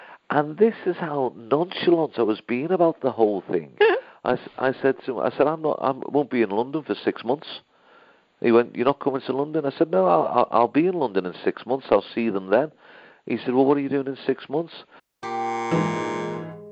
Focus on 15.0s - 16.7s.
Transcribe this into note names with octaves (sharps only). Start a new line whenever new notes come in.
A#2 G4
G#2 E3 G#3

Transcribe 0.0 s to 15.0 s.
And this is how nonchalant I was being about the whole thing. I, I said to him, I said, I'm not, I won't be in London for six months. He went, you're not coming to London? I said, no, I'll, I'll be in London in six months. I'll see them then. He said, well, what are you doing in six months?